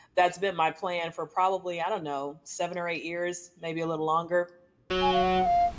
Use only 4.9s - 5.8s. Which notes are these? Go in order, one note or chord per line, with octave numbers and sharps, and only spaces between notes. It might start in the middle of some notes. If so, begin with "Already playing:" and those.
Already playing: F#3
G#5
F5
F#5
F5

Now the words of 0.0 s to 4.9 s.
that's been my plan for probably, I don't know, seven or eight years, maybe a little longer.